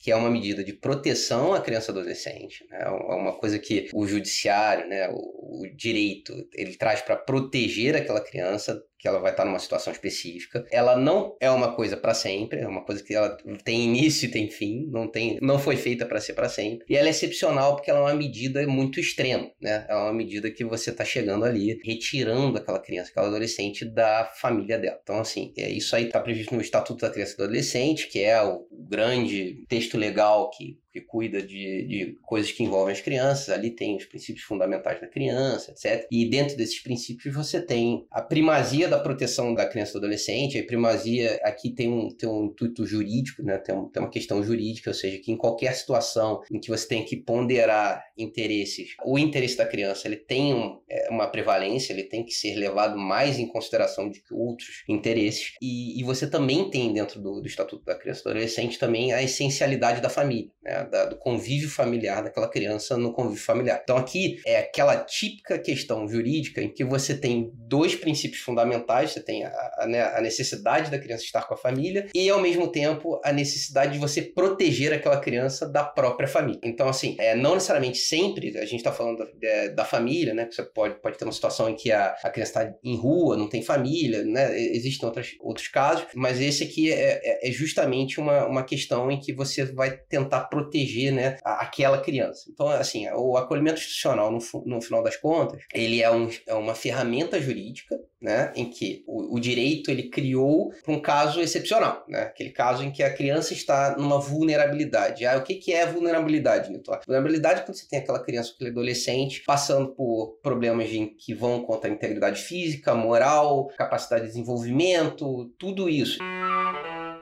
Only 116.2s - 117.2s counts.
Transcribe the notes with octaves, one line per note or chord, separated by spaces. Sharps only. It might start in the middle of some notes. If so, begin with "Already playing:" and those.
Already playing: F#3
E6
D6
D3
E3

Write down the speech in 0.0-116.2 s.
Que é uma medida de proteção à criança adolescente, né? é uma coisa que o judiciário, né, o, o direito, ele traz para proteger aquela criança que ela vai estar numa situação específica. Ela não é uma coisa para sempre, é uma coisa que ela tem início e tem fim, não tem, não foi feita para ser para sempre. E ela é excepcional porque ela é uma medida muito extrema, né? Ela é uma medida que você está chegando ali, retirando aquela criança, aquela adolescente da família dela. Então, assim, é, isso aí está previsto no Estatuto da Criança e do Adolescente, que é o grande texto legal que que cuida de, de coisas que envolvem as crianças, ali tem os princípios fundamentais da criança, etc. E dentro desses princípios você tem a primazia da proteção da criança e do adolescente, a primazia aqui tem um, tem um intuito jurídico, né? tem, tem uma questão jurídica, ou seja, que em qualquer situação em que você tem que ponderar interesses, o interesse da criança ele tem um, é, uma prevalência, ele tem que ser levado mais em consideração do que outros interesses, e, e você também tem dentro do, do Estatuto da Criança e do Adolescente também a essencialidade da família, né? Da, do convívio familiar daquela criança no convívio familiar. Então aqui é aquela típica questão jurídica em que você tem dois princípios fundamentais, você tem a, a, né, a necessidade da criança estar com a família e ao mesmo tempo a necessidade de você proteger aquela criança da própria família. Então assim, é, não necessariamente sempre, a gente está falando da, é, da, família, né, você pode, pode ter uma situação em que a, a criança está em rua, não tem família, né, existem outras, outros casos, mas esse aqui é, é, é justamente uma, uma questão em que você vai tentar proteger proteger né, aquela criança. Então, assim, o acolhimento institucional, no, no final das contas, ele é, um, é uma ferramenta jurídica né, em que o, o direito ele criou um caso excepcional, né, aquele caso em que a criança está numa vulnerabilidade. Ah, o que, que é vulnerabilidade, Newton? Vulnerabilidade é quando você tem aquela criança, aquele adolescente passando por problemas que vão contra a integridade física, moral, capacidade de desenvolvimento, tudo isso.